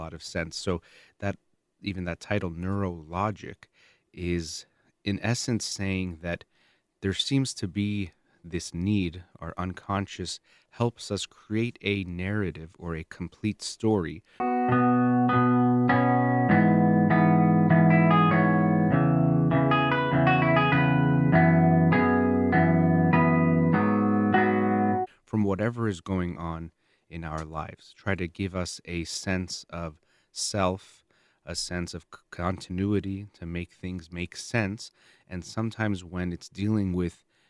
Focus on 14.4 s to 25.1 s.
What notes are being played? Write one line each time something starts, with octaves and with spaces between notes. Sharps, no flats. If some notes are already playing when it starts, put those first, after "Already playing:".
Already playing: B3 F#4
B2 B3
B2 B3
B2 B3 C#4
G#2 E3 B3
G#2 E3 B3
G#2 E3 B3
E4
G#4
G#2 E3 B3 C#5
E2 C#3 E3
E2 C#3 E3
G#4
B4
E2 C#3 E3
F#4
E4
G#4
E2 C#3 B4
F#2 E3 B3
E3 B3 G#4
F#2
F#2 E3 B3
F#2 E3 B3 B4
G#2 F#3 B3
G#2 F#3 B3 F#4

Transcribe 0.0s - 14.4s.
lot of sense. So that even that title, neurologic, is in essence saying that there seems to be this need, our unconscious helps us create a narrative or a complete story